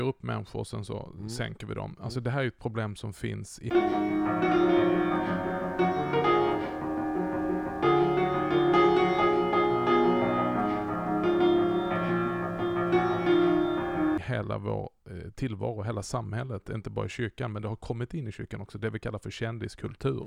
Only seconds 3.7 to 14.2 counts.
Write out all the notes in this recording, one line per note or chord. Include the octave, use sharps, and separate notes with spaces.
F4
G#2 F#4
G#2
D#3
A#1
D#3 F#4
F4
F#3
F4
A#1
F#3
G#1
F#2
F#3
F#2
F#2 F#4
D3
D3 A#4
F4 G#4
G#1
D#2
D#2
D#2
D#2
F#3
D#2
F#3
D#2
D3 F4 G#4
F#3
F#3 F#4
D#2
D3 F4
F#3
F4 G#4
F#3
F#4
F#3
B1 F4 G#4
F#3
B1 F4 G#4
B2
B2 F4 G#4
F#3
B1
B1
G#2
G#2
A#1
G#2
F#3 F4
G#2 F4
A#1
F#3
A#1
A#2
A#2
A#1
A#1 F4
A#1
A#2 F#4
A#1
D#3 F4
D#3
D#3
D#2
D#3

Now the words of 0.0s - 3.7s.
upp människor och sen så mm. sänker vi dem. Alltså mm. det här är ett problem som finns i